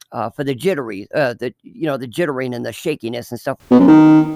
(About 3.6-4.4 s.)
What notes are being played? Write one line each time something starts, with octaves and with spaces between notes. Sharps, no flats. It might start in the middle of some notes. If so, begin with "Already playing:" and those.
B2
F#2
D#3